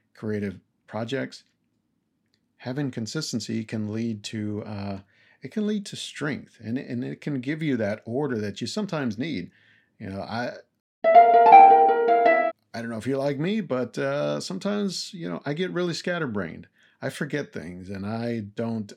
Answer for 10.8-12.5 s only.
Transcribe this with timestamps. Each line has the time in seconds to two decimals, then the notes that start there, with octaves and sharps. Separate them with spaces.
11.04 E5
11.15 A#4 F5
11.34 A#4
11.46 A5
11.52 E4 G5
11.70 A#4
11.88 A#4
12.08 E4 F5
12.26 E4 E5